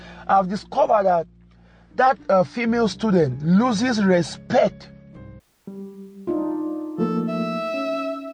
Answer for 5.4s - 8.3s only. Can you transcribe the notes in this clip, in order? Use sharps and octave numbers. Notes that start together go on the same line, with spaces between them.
G3
D4 D#4 F4
F3 A3 A#3 A4
E5
C#4